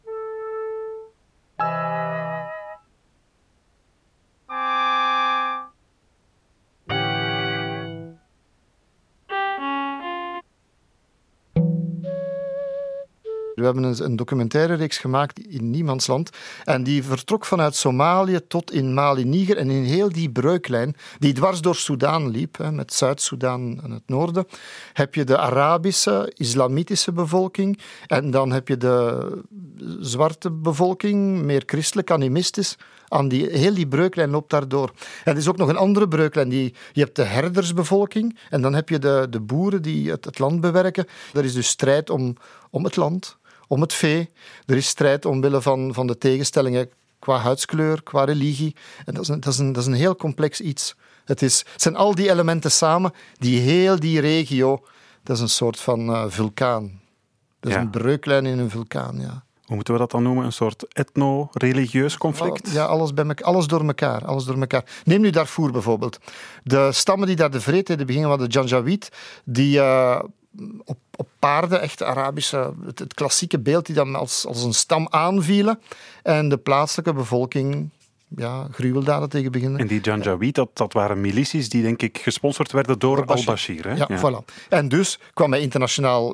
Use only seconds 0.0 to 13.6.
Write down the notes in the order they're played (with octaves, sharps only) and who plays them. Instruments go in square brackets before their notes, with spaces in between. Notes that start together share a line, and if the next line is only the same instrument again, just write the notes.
[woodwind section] A4
[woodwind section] C3 E3 [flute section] D#5 B5 [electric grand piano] G#5 E6
[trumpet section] C4 G#5 D6
[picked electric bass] A2 D3 [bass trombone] E3 [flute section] C#4 G4 [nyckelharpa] F#5
[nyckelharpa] G4
C#4
F4
[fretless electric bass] E3 F#3
[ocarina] C#5
A4